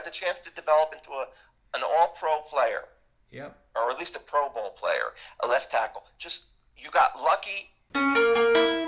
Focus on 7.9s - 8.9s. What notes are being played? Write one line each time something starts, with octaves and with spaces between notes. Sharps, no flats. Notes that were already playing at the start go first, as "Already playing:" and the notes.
C#4
A#3
A#3
E4